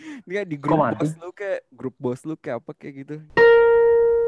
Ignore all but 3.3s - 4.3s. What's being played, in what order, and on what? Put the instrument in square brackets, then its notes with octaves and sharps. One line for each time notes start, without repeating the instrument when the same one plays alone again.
[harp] A#4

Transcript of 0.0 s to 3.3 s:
Ini kan di grup bos lu kayak grup bos lu kayak apa kayak gitu.